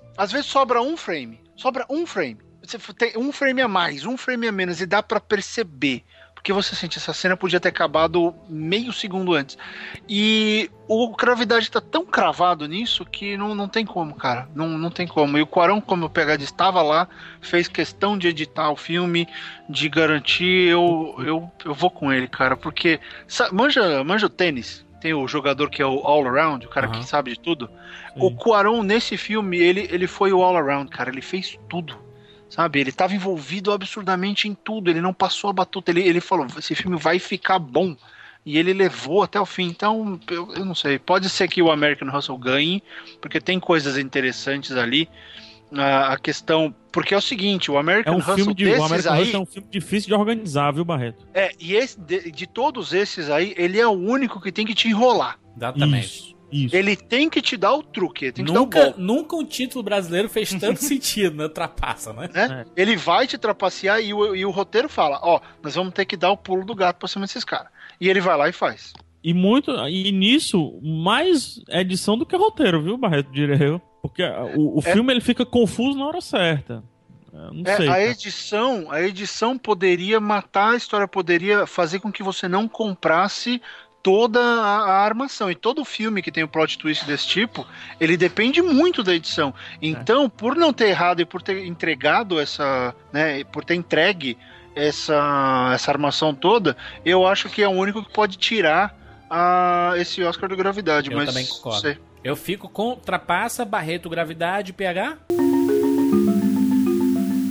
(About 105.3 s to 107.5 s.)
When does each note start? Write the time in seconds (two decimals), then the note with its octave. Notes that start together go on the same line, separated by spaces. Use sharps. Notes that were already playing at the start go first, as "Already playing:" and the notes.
Already playing: F4
105.39 C#4
105.53 C#4
105.69 G#4
105.83 C#4
105.98 C#4
106.12 G#3 F4
106.28 G3
106.42 C4
106.56 C4
106.71 C4
106.86 F4
107.00 C4
107.16 G3
107.30 C4